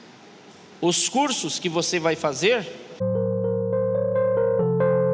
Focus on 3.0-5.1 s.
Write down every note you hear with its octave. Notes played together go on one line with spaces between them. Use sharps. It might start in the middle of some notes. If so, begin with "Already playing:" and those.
Already playing: A2 F#3 C5
A#4
A#4
C5
C#5
C5
A#4
C3 F3 A4
C5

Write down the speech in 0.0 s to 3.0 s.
Os cursos que você vai fazer